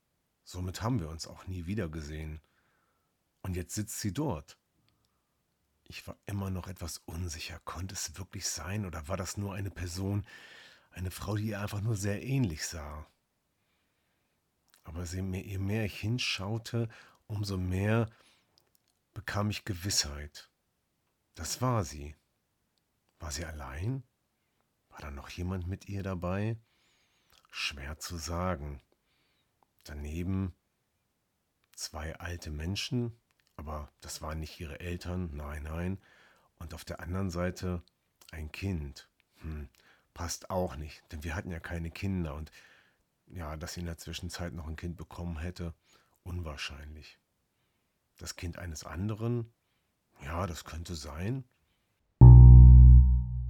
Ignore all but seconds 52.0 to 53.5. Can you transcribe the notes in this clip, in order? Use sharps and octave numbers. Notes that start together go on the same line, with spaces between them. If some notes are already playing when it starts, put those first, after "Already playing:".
B1